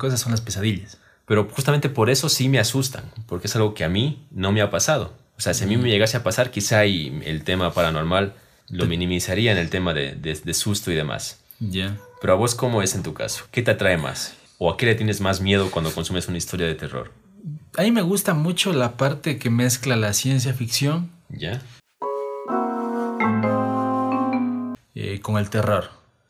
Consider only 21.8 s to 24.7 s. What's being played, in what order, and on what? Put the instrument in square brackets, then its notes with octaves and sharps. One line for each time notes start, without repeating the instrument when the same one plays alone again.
[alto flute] G#4 [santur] C#5 B5
[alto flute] A#3 [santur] C4 E4 F#4
[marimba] A2 G#3 A3 [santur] A4 C5
[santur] G#3 [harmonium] C4 [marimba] C5 [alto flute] C6
[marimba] B3 C#4
B3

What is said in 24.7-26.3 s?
Eh, con el terror.